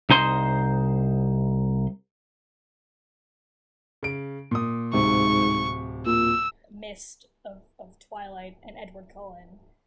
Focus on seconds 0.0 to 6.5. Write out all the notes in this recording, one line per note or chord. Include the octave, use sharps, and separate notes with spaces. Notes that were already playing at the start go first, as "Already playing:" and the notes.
C2 D#4 C5 C6
C#3 D7
A#2 D#6
D1 G#2 C3 C#6
A#2 E6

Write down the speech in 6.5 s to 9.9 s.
mist of, of Twilight and Edward Cullen